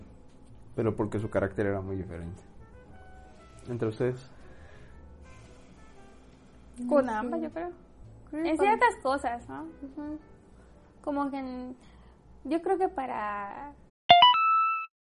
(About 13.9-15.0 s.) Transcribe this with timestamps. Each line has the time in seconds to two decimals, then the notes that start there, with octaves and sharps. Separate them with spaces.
14.10 F5
14.22 B5
14.34 E6